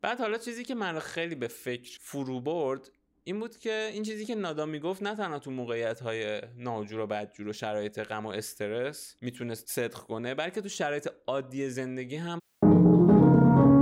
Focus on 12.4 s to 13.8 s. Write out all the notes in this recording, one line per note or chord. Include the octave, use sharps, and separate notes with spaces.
F1 F2 D#3 G#3
G#3
F3
F1 F2 C#3 G#3
A#3
A#3
A#3
C#2 C#3 C#4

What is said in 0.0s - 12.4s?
بعد حالا چیزی که من خیلی به فکر فرو برد این بود که این چیزی که نادا می‌گفت نه تنها تو موقعیت های ناجور و بدجور و شرایط غم و استرس می‌تونست صدق کنه بلکه تو شرایط عادی زندگی هم